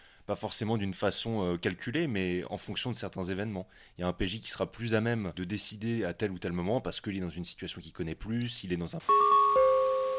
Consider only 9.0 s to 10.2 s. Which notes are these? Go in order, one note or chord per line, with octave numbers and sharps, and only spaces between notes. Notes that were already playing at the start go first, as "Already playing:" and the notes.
G#4 C#6
D6
C#6
C5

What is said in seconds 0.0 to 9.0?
pas forcément d'une façon euh, calculée, mais en fonction de certains événements. Il y a un PJ qui sera plus à même de décider à tel ou tel moment parce qu'il est dans une situation qu'il connaît plus, il est dans un